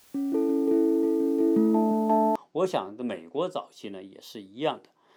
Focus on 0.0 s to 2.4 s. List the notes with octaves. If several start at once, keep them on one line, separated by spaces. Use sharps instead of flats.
C#4
E4 A4
C#4
E4 A4
C#4
E4 A4
C#4
E4 A4
A3
D4 A4 E5 A5
A3
D4 A4 E5 A5